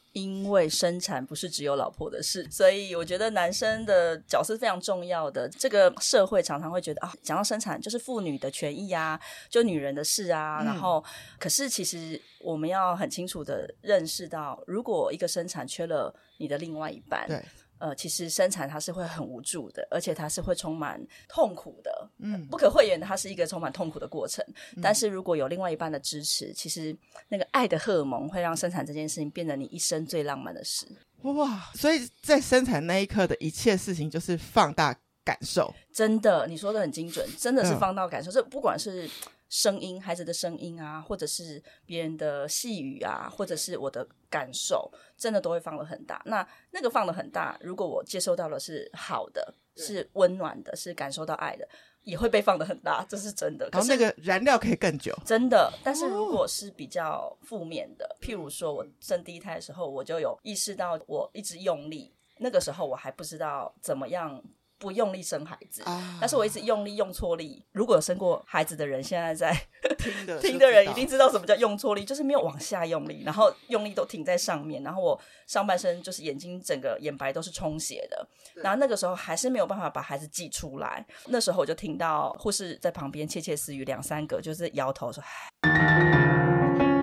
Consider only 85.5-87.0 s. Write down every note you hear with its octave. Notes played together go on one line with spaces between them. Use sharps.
D#2 A6
A#6
D#2
A6
F3 A#6
C#3 A6
F3
F3
C#4
C#4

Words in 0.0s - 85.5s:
因为生产不是只有老婆的事，所以我觉得男生的角色非常重要的。这个社会常常会觉得啊，讲到生产就是妇女的权益啊，就女人的事啊。然后，可是其实我们要很清楚的认识到，如果一个生产缺了你的另外一半，对。呃，其实生产它是会很无助的，而且它是会充满痛苦的，嗯，不可讳言的，它是一个充满痛苦的过程。嗯、但是如果有另外一半的支持，其实那个爱的荷尔蒙会让生产这件事情变得你一生最浪漫的事。哇！所以在生产那一刻的一切事情，就是放大感受。真的，你说的很精准，真的是放大感受。这、嗯、不管是。声音，孩子的声音啊，或者是别人的细语啊，或者是我的感受，真的都会放得很大。那那个放得很大，如果我接收到的是好的，是温暖的，是感受到爱的，也会被放的很大，这是真的。然后那个燃料可以更久，真的。但是如果是比较负面的，譬如说我生第一胎的时候，我就有意识到我一直用力，那个时候我还不知道怎么样。不用力生孩子，啊、但是我一直用力用错力。如果有生过孩子的人，现在在听的 听的人一定知道什么叫用错力，就是没有往下用力，然后用力都停在上面，然后我上半身就是眼睛整个眼白都是充血的，然后那个时候还是没有办法把孩子挤出来。那时候我就听到护士在旁边窃窃私语两三个，就是摇头说：“唉，